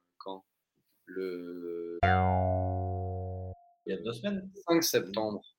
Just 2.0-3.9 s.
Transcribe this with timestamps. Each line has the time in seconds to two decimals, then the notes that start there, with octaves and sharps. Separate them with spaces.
2.03 F#2 F5 F#5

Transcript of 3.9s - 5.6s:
Il y a deux semaines 5 septembre.